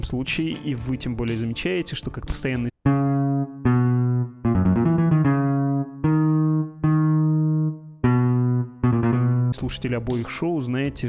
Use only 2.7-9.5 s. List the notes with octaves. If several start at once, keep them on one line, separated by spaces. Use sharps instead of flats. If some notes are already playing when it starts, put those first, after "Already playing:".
C#3
B2
A#2
F#2
F#2
A#2
E3
E3
D#3
C#3
D#3
D#3
B2
B2
A#2
A#2
B2